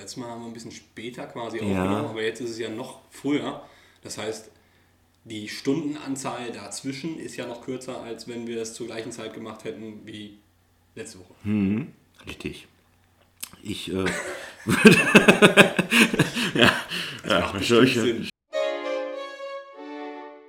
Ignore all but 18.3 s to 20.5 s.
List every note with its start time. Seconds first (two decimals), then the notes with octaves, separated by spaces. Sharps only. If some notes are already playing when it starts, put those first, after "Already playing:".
18.53 D4 F4 G#4 C#5 D#5
18.84 C5 D5
19.15 C#5
19.75 D4 F#4 A4